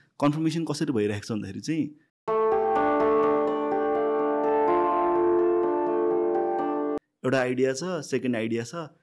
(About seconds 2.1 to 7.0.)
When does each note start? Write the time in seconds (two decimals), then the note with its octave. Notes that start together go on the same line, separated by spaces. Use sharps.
2.28 A3
2.52 G4
2.75 D4
3.00 A3
3.23 D4
3.47 D5
3.71 G4
3.95 F5
4.19 D4
4.44 A4
4.68 F4
4.91 E5
5.15 A3
5.39 A4
5.63 D4
5.86 A3
6.11 G3
6.35 G4
6.58 D4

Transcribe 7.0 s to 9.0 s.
एउटा आइडिया छ सेकेन्ड आइडिया छ।